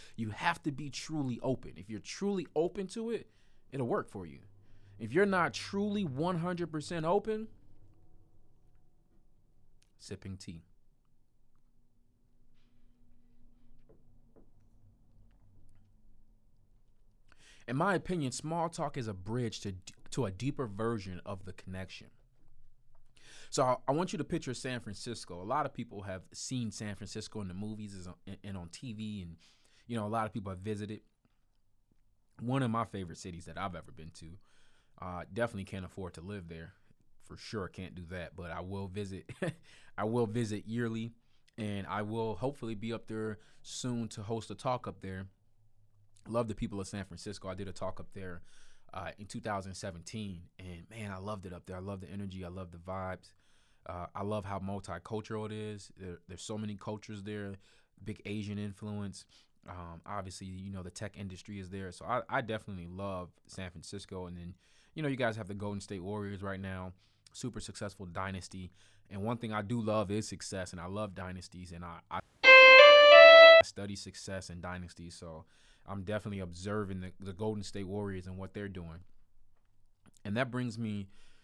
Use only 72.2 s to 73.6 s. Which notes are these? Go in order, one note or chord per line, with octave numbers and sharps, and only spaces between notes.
C5
D5
E5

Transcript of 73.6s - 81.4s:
study success and dynasties. So I'm definitely observing the, the Golden State Warriors and what they're doing. And that brings me